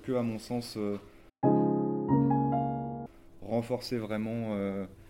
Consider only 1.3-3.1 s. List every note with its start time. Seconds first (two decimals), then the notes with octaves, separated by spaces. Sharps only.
1.43 C#3 F3 G#3 D#4 G#5
2.08 C#2 C#3 A#3 A#5
2.30 G#5
2.52 F5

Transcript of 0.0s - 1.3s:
que, à mon sens, euh,